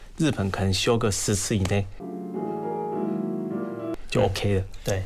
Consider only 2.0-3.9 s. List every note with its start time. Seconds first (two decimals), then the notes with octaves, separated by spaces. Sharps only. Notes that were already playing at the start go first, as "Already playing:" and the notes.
Already playing: D2 C#3 F#3 A3 F4 G4
2.34 A2 E3 G3 F#4 G#4
2.63 G#4 A#4
2.92 G#2 D#3 F#3 A#3 E4 F#4
3.50 A#2 G3 A#3
3.79 E4